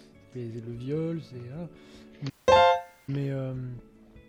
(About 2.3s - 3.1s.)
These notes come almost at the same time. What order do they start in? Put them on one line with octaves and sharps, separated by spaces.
C5 A5 F5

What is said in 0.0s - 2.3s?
les- le viol, c'est.